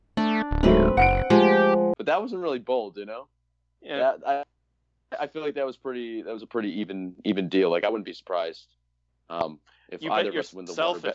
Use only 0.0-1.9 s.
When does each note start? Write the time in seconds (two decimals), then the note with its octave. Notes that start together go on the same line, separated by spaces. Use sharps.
0.17 A3 D4
0.51 D1
0.63 G#2 F#3 A3 C4 B4
0.97 F#1 F#5 C#7 D7
1.30 F3 G#3 G4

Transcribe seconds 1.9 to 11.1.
But that wasn't really bold, you know. Yeah, That, I, I feel like that was pretty. That was a pretty even even deal. Like I wouldn't be surprised um, if you either bet of us win the water a bet.